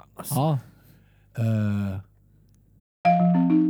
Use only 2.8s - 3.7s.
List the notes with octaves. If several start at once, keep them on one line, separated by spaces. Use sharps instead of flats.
F3 F5
F3
C4
D#4